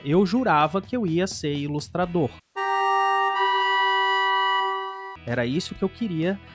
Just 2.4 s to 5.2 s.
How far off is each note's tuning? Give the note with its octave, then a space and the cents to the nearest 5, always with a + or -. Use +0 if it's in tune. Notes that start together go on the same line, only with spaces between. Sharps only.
G4 +0 A#5 +0
G4 -30 B5 -15